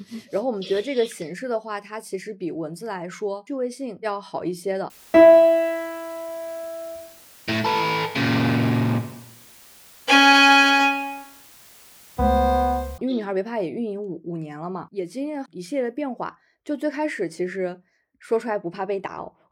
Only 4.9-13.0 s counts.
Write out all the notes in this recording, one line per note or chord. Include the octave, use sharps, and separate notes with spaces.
E4 E5
A2 A3
A4 B4
A#2 C#3
C#4 G#5
C#2 A3 B3 C5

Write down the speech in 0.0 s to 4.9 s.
然后我们觉得这个形式的话，它其实比文字来说趣味性要好一些的。